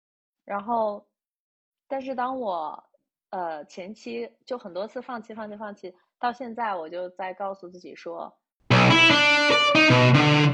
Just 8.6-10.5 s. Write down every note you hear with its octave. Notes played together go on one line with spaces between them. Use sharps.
B1
E4
D4
D5
D#4
B2
D3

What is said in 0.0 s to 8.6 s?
然后，但是当我呃前期就很多次放弃、放弃、放弃，到现在我就在告诉自己说，